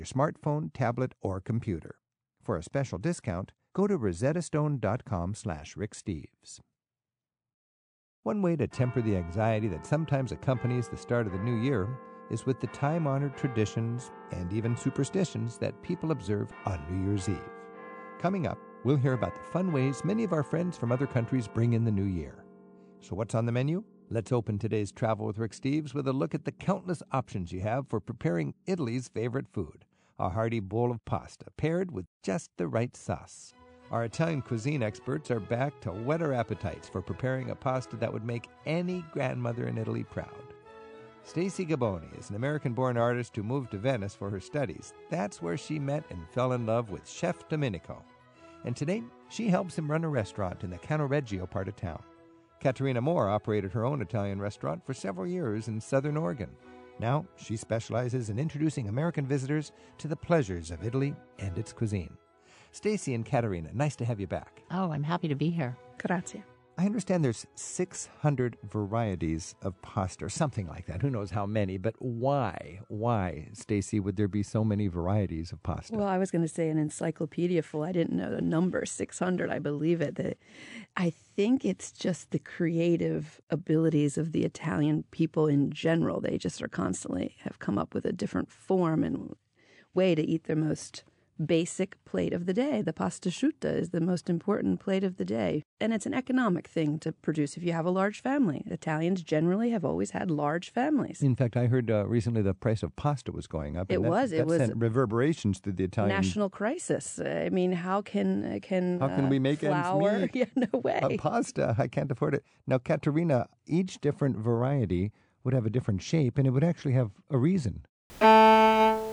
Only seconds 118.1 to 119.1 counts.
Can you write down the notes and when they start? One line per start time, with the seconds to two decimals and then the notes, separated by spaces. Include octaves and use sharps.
118.21 A3